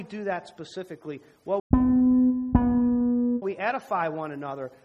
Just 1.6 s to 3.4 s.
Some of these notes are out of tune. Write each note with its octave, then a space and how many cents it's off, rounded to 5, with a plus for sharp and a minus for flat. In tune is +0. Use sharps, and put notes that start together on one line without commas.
B3 +40
B3 -30